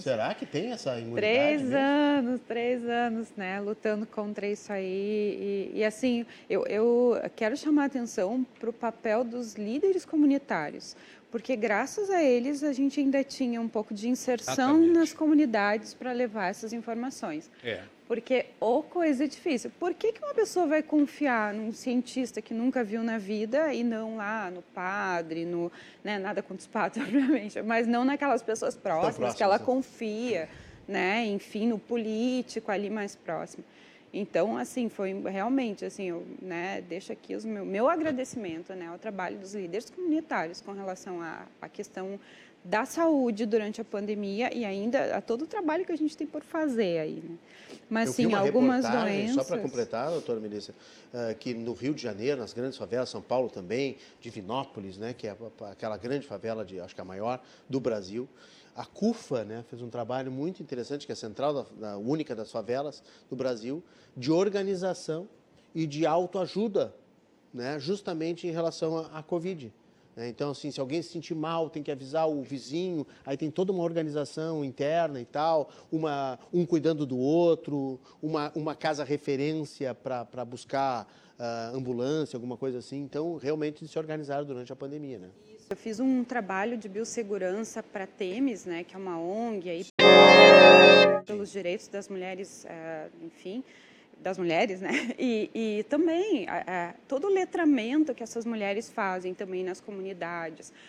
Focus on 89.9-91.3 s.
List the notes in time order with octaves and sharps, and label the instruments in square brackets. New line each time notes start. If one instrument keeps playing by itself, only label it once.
[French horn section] G#2 C#3 F#3 [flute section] G#4 D5 D#5 [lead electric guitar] C5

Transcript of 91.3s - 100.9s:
pelos direitos das mulheres, uh, enfim, das mulheres, né? E, e também a, a, todo o letramento que essas mulheres fazem também nas comunidades,